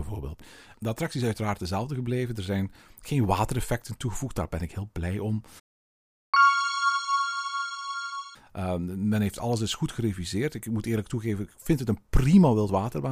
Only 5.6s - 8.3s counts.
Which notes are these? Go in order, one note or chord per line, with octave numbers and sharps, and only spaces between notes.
C#6 F6